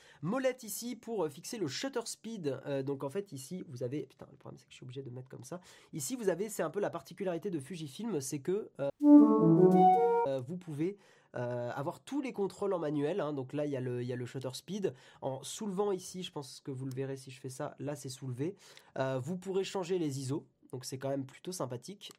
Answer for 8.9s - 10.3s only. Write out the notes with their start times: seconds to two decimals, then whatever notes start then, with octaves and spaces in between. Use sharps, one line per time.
9.01 D4
9.19 A3
9.40 E3
9.56 F#3
9.72 F#5
9.95 A#4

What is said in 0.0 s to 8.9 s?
molette ici pour fixer le shutter speed. Donc en fait ici vous avez, putain le problème c'est que je suis obligé de mettre comme ça. Ici vous avez, c'est un peu la particularité de Fujifilm, c'est que